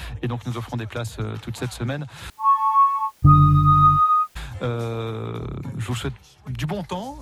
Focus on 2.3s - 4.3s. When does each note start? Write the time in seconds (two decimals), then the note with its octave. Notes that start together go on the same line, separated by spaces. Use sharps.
2.39 A5 C#6
3.24 F#1 D3 D#6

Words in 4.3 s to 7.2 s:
je vous souhaite du bon temps.